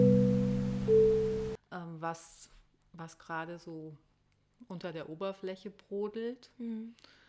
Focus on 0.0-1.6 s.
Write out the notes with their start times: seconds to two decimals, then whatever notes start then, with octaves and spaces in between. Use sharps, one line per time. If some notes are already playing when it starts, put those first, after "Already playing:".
Already playing: C3 G3 B3 B4
0.88 A4